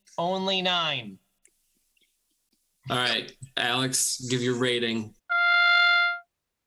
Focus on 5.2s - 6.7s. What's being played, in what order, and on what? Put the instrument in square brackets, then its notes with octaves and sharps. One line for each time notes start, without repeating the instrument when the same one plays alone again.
[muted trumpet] F5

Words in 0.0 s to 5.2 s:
Only nine. All right, Alex, give your rating.